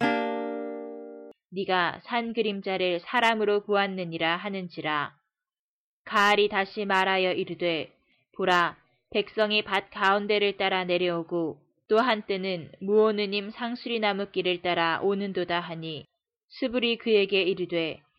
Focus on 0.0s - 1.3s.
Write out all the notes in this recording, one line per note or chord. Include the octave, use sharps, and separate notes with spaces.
A#3 D4 G4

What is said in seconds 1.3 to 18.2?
네가 산 그림자를 사람으로 보았느니라 하는지라. 가알이 다시 말하여 이르되 보라 백성이 밭 가운데를 따라 내려오고 또 한때는 무오느님 상수리 나무 길을 따라 오는도다 하니 스불이 그에게 이르되